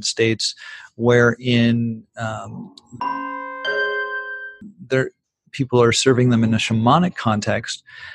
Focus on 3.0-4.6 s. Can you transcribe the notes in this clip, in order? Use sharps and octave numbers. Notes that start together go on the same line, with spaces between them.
C#4 C5 B5
G#4 C#5 D#5 G6